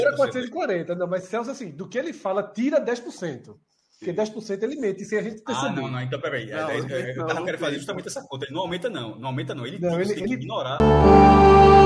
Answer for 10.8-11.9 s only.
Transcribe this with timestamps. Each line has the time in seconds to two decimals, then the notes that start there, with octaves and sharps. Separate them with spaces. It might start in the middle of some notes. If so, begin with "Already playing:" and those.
Already playing: D2 A4
11.03 D3 G3 G4
11.41 D2